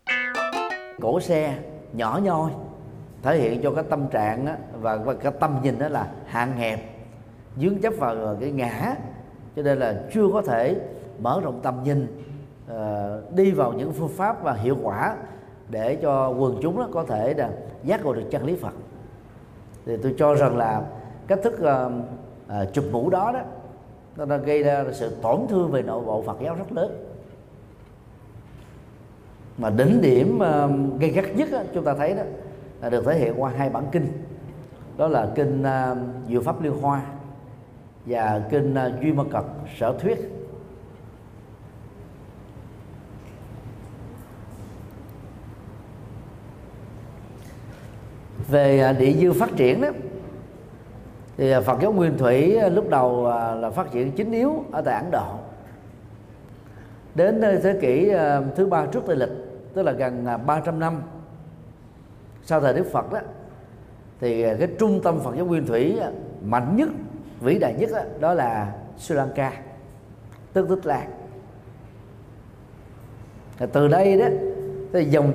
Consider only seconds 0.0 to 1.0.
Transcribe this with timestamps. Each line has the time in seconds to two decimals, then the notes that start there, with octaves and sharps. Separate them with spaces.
0.07 B3 C5 F#5
0.35 D5 E5 D6
0.52 F4 G#4 A4
0.70 F#4 D#5